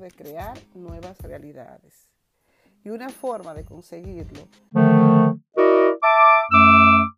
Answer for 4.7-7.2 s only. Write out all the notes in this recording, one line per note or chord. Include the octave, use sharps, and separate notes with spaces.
D3 D#3 F3 A3
E4 F#4 A#4 D5 D#5
E5 A5 D6
F#2 A3 D6 E6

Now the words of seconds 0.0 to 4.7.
de crear nuevas realidades. Y una forma de conseguirlo